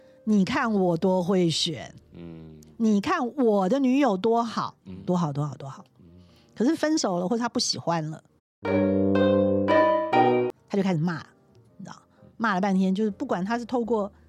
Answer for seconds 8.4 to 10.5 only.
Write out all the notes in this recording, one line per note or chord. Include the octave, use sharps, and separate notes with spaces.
G2 A#4 C#5
C5
E4 D5 D#5
B2 D#4 A#4 G5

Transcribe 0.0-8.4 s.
你看我多会选，嗯，你看我的女友多好嗯，多好，多好，多好。可是分手了，或者他不喜欢了，